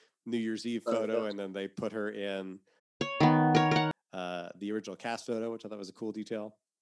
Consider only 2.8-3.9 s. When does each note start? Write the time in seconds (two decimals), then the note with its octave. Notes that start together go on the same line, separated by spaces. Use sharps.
3.01 C#5
3.20 D#3 B3
3.55 A#4 C#5
3.71 A#4 F#5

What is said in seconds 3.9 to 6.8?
uh, the original cast photo, which I thought was a cool detail.